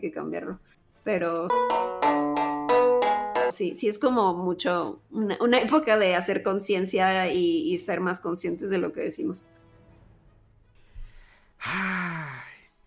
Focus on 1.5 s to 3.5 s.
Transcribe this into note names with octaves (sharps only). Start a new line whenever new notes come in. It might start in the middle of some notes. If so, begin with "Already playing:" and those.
Already playing: A#3 B4
F#3
D3
D3
B3
G#3
B2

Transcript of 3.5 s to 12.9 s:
sí, sí es como mucho, una, época de hacer conciencia y, ser más conscientes de lo que decimos. Ay,